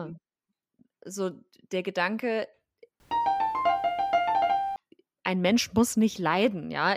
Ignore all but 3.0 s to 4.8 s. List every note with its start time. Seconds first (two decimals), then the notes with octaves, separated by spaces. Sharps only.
3.11 A#5
3.26 G5
3.40 A5
3.55 C6
3.65 F5
3.69 G5
3.84 F5
3.99 G5
4.13 F5
4.27 A5
4.35 G5
4.42 F5
4.50 G5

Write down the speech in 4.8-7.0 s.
ein Mensch muss nicht leiden, ja.